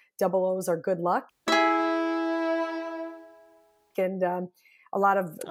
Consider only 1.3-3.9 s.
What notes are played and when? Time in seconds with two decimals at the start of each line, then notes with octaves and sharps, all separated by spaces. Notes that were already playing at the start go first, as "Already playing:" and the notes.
1.48 E4 G#4 E5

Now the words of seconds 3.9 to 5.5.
And um, a lot of Aww.